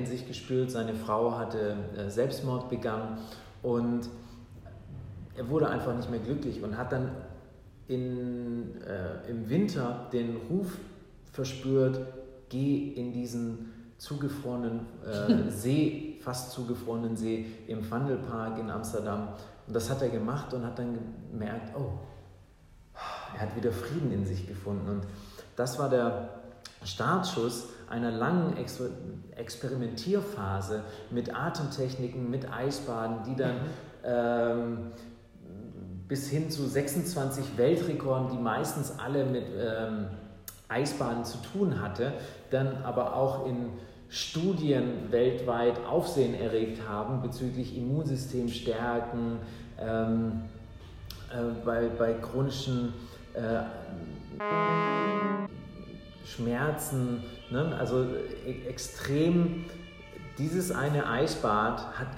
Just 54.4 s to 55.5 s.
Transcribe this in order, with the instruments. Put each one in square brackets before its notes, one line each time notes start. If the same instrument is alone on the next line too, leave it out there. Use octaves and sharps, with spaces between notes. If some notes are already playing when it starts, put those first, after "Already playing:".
Already playing: [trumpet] G#3
[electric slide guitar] E3
E3
C#4
G3
G3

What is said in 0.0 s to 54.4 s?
sich gespürt. Seine Frau hatte äh, Selbstmord begangen und er wurde einfach nicht mehr glücklich und hat dann in, äh, im Winter den Ruf verspürt, geh in diesen zugefrorenen äh, See, fast zugefrorenen See im Vandelpark in Amsterdam. Und das hat er gemacht und hat dann gemerkt, oh, er hat wieder Frieden in sich gefunden. Und das war der Startschuss einer langen Ex Experimentierphase mit Atemtechniken, mit Eisbaden, die dann ähm, bis hin zu 26 Weltrekorden, die meistens alle mit ähm, Eisbaden zu tun hatte, dann aber auch in Studien weltweit Aufsehen erregt haben bezüglich Immunsystemstärken, ähm, äh, bei, bei chronischen äh,